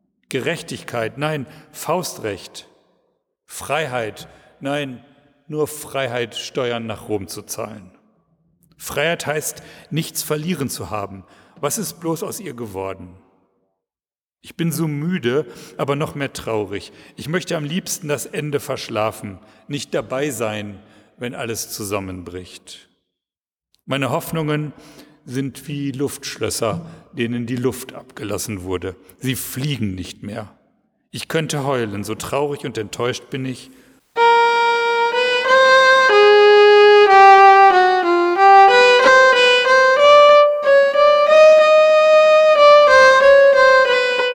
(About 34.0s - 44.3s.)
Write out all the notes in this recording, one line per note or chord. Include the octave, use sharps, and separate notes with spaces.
A#4
B4
C5
G#4
G4
F#4
F4
G4
B4
C5
B4
C5
D5
C#5
D5
D#5
D#5
D5
C5
C#5
C5
B4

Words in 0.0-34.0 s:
Gerechtigkeit, nein, Faustrecht. Freiheit, nein, nur Freiheit, Steuern nach Rom zu zahlen. Freiheit heißt, nichts verlieren zu haben, was ist bloß aus ihr geworden? Ich bin so müde, aber noch mehr traurig. Ich möchte am liebsten das Ende verschlafen, nicht dabei sein, wenn alles zusammenbricht. Meine Hoffnungen sind wie Luftschlösser, denen die Luft abgelassen wurde. Sie fliegen nicht mehr. Ich könnte heulen, so traurig und enttäuscht bin ich